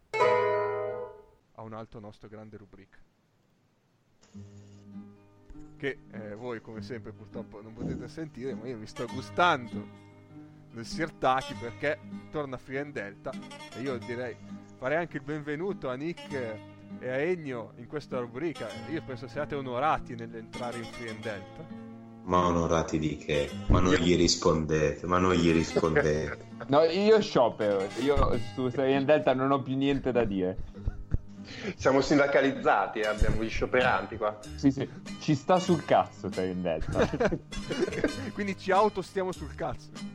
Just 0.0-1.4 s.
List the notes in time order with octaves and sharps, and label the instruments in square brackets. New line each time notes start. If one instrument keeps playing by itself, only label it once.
[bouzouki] A4
A2 G#3 B4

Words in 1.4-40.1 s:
a un altro nostro grande rubrica. Che eh, voi come sempre purtroppo non potete sentire, ma io mi sto gustando del Sirtaki perché torna Free and Delta e io direi farei anche il benvenuto a Nick e a Ennio in questa rubrica. Io penso siate onorati nell'entrare in Free and Delta. Ma onorati di che? Ma non gli rispondete, ma non gli rispondete. no, io sciopero, io su Free and Delta non ho più niente da dire. Siamo sindacalizzati, eh? abbiamo gli scioperanti qua. Sì, sì, ci sta sul cazzo per in delta. Quindi ci autostiamo sul cazzo.